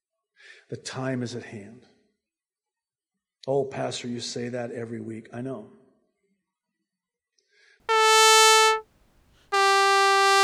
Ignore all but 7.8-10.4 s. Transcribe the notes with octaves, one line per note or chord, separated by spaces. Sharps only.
A4
G4